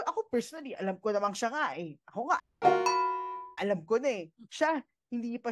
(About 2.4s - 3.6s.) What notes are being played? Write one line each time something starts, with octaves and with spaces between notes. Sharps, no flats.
F4 F#4 A#4
B5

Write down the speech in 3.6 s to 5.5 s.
alam ko na eh. Siya, hindi pa